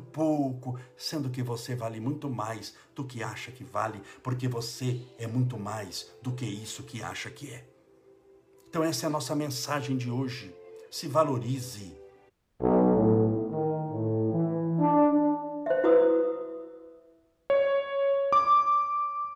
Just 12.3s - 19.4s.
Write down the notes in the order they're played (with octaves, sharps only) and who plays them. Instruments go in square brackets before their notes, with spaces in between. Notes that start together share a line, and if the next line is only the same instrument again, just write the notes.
[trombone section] B1
A2
D#3
A2
E3
D4
[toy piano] C5 E5
E4 F#4 B4 A#5 D#6 E6
[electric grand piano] C#5
D6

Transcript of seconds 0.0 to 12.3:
pouco, sendo que você vale muito mais do que acha que vale, porque você é muito mais do que isso que acha que é. Então, essa é a nossa mensagem de hoje. Se valorize,